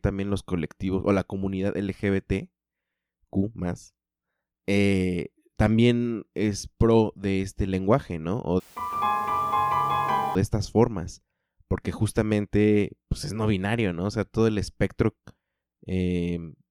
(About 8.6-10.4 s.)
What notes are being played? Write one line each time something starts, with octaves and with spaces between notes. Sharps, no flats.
B5 D6
D6
G#5 C6
B5 D6
G#5 C6
B5 D6
G#5 C6
G5 B5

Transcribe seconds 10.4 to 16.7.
de estas formas. Porque justamente pues es no binario, ¿no? O sea, todo el espectro eh,